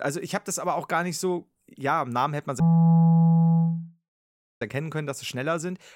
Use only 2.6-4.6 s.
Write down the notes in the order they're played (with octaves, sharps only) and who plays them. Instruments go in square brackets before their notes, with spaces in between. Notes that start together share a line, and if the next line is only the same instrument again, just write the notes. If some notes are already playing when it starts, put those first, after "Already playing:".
Already playing: [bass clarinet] E3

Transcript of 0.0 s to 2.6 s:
Also ich habe das aber auch gar nicht so, ja, am Namen hätte man es